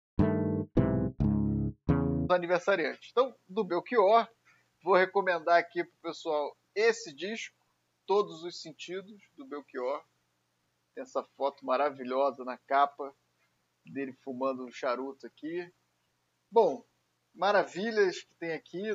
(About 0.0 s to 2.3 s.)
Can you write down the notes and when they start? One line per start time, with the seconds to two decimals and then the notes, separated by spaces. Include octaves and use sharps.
0.19 G2 D#3 A3
0.77 B1 G#2 C3 E3
1.20 C#2 G#2
1.89 E2 C#3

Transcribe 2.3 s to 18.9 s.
aniversariantes. Então, do Belchior, vou recomendar aqui para o pessoal esse disco, Todos os Sentidos, do Belchior. Tem essa foto maravilhosa na capa dele fumando um charuto aqui. Bom, maravilhas que tem aqui,